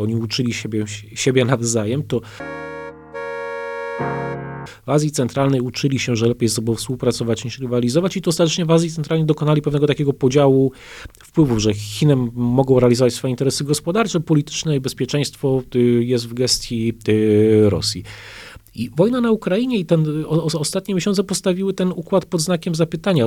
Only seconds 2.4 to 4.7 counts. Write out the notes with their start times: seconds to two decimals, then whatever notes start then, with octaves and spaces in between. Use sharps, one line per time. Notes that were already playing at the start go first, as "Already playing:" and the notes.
Already playing: D#2 D#3 A#3 C#4 A#4 C#5
3.14 A#4 C#5
3.98 C#2 C#3 F3 A#3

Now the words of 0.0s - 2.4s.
oni uczyli siebie, siebie nawzajem, to